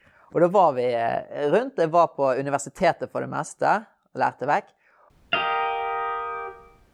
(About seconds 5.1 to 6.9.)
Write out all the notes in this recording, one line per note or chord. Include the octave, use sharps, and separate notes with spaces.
G4 A#4 D#5 F5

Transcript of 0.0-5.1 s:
Og da var vi eh, rundt. Jeg var på universitetet for det meste, lærte vekk.